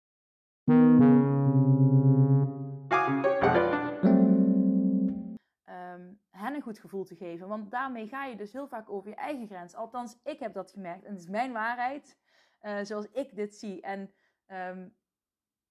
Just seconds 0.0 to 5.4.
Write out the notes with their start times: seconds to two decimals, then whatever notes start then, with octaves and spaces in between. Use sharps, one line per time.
0.68 D#3 B3
0.99 C#3
1.47 C3
2.91 F#4 F5 G#5 D6 D#6
3.07 C#3
3.24 G4 C#5
3.41 B1 F2 G#3 G4 F#5
3.54 F4 B4 D5
3.73 D4
4.03 F#3 G3 A3 C4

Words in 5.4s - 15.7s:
um, hen een goed gevoel te geven. Want daarmee ga je dus heel vaak over je eigen grens. Althans, ik heb dat gemerkt en het is mijn waarheid, uh, zoals ik dit zie. En um,